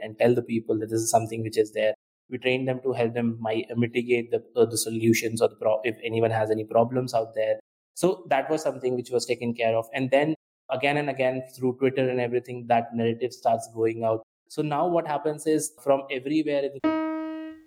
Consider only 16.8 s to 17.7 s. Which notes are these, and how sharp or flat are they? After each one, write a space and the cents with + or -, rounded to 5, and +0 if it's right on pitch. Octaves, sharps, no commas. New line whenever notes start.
D#4 +30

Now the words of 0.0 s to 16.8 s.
and tell the people that this is something which is there we train them to help them my, mitigate the, uh, the solutions or the pro- if anyone has any problems out there so that was something which was taken care of and then again and again through twitter and everything that narrative starts going out so now what happens is from everywhere the